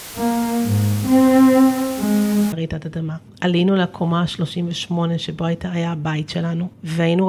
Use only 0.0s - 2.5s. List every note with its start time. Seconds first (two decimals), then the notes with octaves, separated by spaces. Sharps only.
0.16 A#3
0.63 G#2
1.08 C4
1.99 G#3